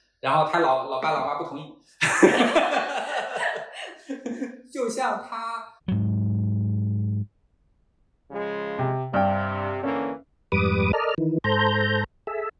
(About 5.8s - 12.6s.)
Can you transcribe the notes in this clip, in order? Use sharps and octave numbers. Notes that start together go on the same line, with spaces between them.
G#2 F#3
C#3 F3 G#3
C3
G2 C3 G5
D3 E3 A#3 C#4
F2 G#2 G3 B4 D6 D#6
A4 A#4 D5 D#5 F6
D#3 E3
G#2 A4 C5 A#5 G6
G#4 A4 E5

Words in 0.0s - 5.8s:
然后他老老爸老妈不同意，就像他